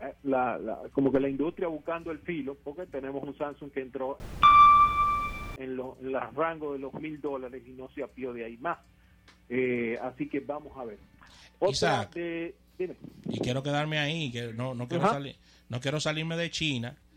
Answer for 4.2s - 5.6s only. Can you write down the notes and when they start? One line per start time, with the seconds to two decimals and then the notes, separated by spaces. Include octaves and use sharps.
4.43 D6